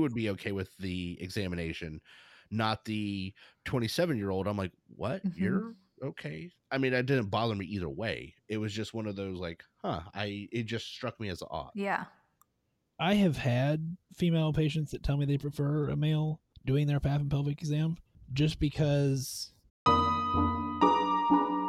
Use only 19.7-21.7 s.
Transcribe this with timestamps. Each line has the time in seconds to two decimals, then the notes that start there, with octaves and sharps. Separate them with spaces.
19.86 F2 D#3 A#3 D4 B5 D#6
20.34 F2 D#3 A#3 D4
20.81 F#3 D4 G#4 B4 A#5 D6
21.30 F#3 D4 G#4 B4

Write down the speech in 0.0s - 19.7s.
would be okay with the examination, not the 27 year old. I'm like, what? Mhm. You're okay. I mean, it didn't bother me either way. It was just one of those like, huh, I, it just struck me as odd. Yeah. I have had female patients that tell me they prefer a male doing their pap and pelvic exam just because